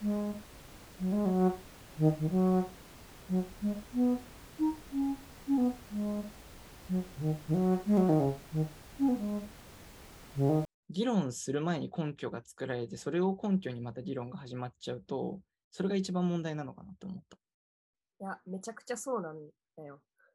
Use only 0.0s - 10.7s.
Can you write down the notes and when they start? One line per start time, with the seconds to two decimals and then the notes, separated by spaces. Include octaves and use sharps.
0.01 G#3
1.00 F#3
1.12 G#3
1.26 F#3
1.98 D#3
2.19 D#3
2.30 F#3
3.29 F#3
3.62 G#3
3.94 B3
4.59 D#4
4.92 C#4
5.48 C#4
5.58 B3
5.91 G#3
6.89 F#3
7.17 C#3
7.21 D#3
7.48 D#3
7.54 F#3
7.86 G#3
7.97 F#3
8.09 D#3
8.20 C#3
8.52 D#3
8.99 C#4
9.08 B3
9.18 G#3
10.35 C#3
10.49 D#3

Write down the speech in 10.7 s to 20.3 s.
議論する前に根拠が作られて、それを根拠にまた議論が始まっちゃうと、それが一番問題なのかなって思った。いや、めちゃくちゃそうなんだよ。